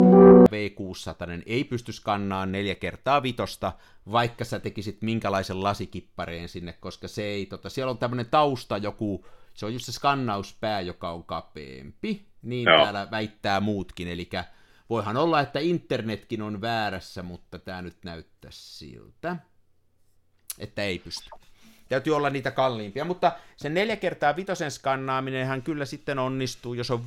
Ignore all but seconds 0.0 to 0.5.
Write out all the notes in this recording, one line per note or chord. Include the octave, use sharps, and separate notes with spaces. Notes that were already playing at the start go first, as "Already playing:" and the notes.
Already playing: F#3 B3
G4